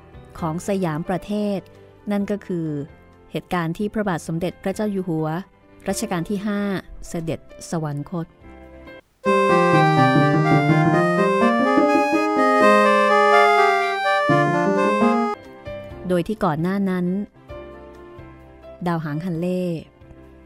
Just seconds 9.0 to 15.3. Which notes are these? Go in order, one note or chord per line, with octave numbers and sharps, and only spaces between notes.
G3 C5
F3 G4
D#3 G5
C3 D5
D3
G4
D#3
F5
D3
D#3 F4
D#3
F3 D#5
G3 C5
A#3 D5
C4
G#4
D4
G#5
D4
D#4 G#4
C4 D#5
G#3 C5
D5
G#4
F5
G4
G5
D5
D3 F4
F3
D4
G3
C5
G#3
A#3 G#4